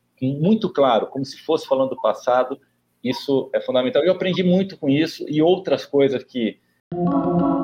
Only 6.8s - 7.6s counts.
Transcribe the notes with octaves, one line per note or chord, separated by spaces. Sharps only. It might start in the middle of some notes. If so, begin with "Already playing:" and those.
F3
C#4 E4
F3
C#4 E4